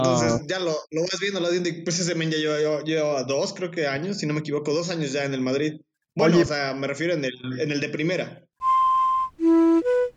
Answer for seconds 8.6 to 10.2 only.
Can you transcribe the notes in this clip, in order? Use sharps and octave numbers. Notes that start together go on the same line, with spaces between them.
C6
E4
B4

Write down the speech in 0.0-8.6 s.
Entonces ya lo, lo vas viendo, lo viendo, y pues ese men ya lleva, lleva- lleva dos, creo que años, si no me equivoco, dos años ya en el Madrid. Bueno, Oye. o sea, me refiero en el, en el de primera.